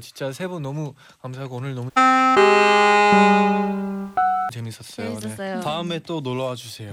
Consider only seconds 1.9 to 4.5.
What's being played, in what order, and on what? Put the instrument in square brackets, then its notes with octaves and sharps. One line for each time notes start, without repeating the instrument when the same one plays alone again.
[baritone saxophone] C4
[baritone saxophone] G#3 [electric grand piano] G4
[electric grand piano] G3
F#5 E6